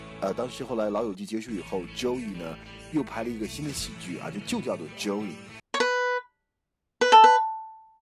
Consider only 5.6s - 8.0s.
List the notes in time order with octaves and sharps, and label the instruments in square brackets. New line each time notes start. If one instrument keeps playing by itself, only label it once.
[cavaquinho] C#5
B4
B4
A4
B4